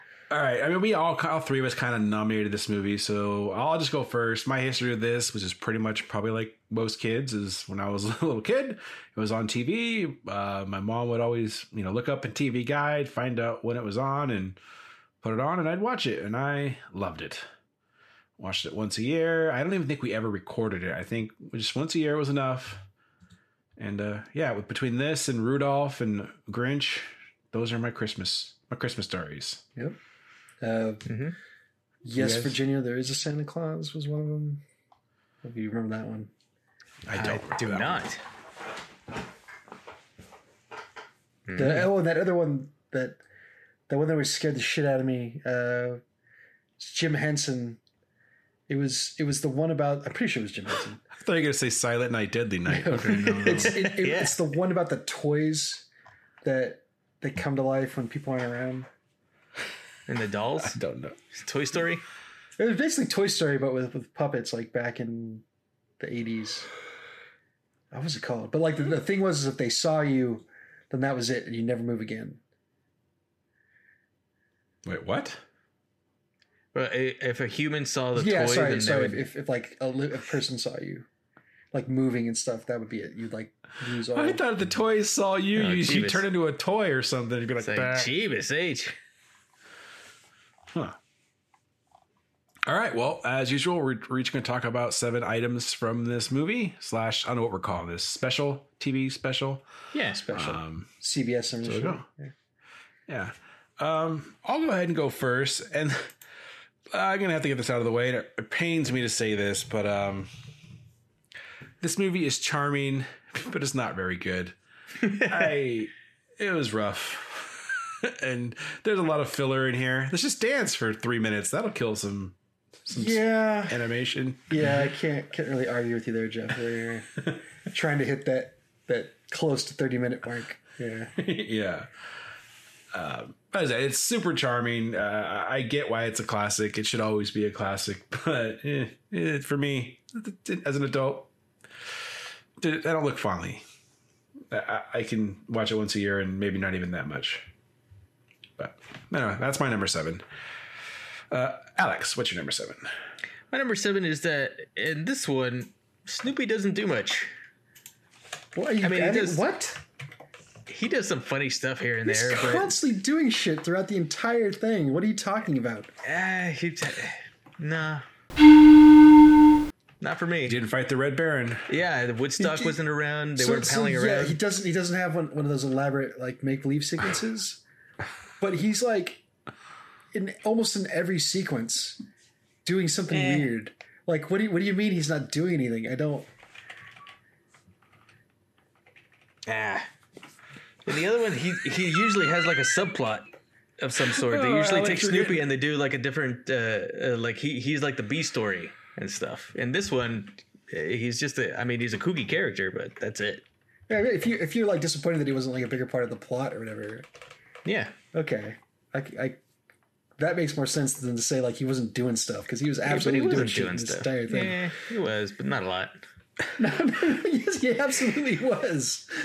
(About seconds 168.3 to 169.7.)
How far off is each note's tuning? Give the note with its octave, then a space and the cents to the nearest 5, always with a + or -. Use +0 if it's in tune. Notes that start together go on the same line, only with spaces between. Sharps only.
D#4 -45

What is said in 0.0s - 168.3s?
All right. I mean, we all, all three of us kind of nominated this movie. So I'll just go first. My history of this, which is pretty much probably like most kids, is when I was a little kid, it was on TV. Uh, my mom would always, you know, look up a TV guide, find out when it was on, and put it on, and I'd watch it. And I loved it. Watched it once a year. I don't even think we ever recorded it. I think just once a year was enough. And uh, yeah, with between this and Rudolph and Grinch, those are my Christmas my Christmas stories. yep. Uh, Yes, guys- Virginia, there is a Santa Claus was one of them. If you remember that one. I I don't do remember that not. The, oh, and that other one that that one that was scared the shit out of me. Uh, it's Jim Henson. It was it was the one about. I'm pretty sure it was Jim Henson. I thought you were going to say Silent Night, Deadly Night. Okay, no, no. It's it, it- Yeah. it's the one about the toys that that come to life when people aren't around. And the dolls? I don't know. Toy Story? It was basically Toy Story, but with with puppets, like back in the 80s. What was it called? But like the, the thing was, is if they saw you, then that was it, and you never move again. Wait, what? Well, i- if a human saw the yeah, toy, sorry, then sorry. they If, would, if, if like a, li- a person saw you, like moving and stuff, that would be it. You'd like lose all. I thought if the toys saw you, Oh, you, you Jeebus. turn into a toy or something. You'd be like, say, "Bah." Jeebus H. huh. All right. Well, as usual, we're, we're each going to talk about seven items from this movie slash I don't know what we're calling this special TV special. Yeah. special Um, CBS we initially. go. Yeah. Um, I'll go ahead and go first. And I'm going to have to get this out of the way. It, it pains me to say this, but um, this movie is charming, but it's not very good. I it was rough. and there's a lot of filler in here. Let's just dance for three minutes. That'll kill some some Yeah, animation. yeah. I can't can't really argue with you there, Jeff. You're trying to hit that that close to thirty minute mark. Yeah, yeah. Um, as I said, it's super charming. Uh, I get why it's a classic. It should always be a classic, but eh, eh, for me, as an adult, I don't look fondly. I, I can watch it once a year and maybe not even that much. But anyway, that's my number seven. Uh, Alex, what's your number seven? My number seven is that in this one, Snoopy doesn't do much. what? Are you, I mean, he does- what? He does some funny stuff here and He's there, but constantly doing shit throughout the entire thing. What are you talking about? uh, he, nah.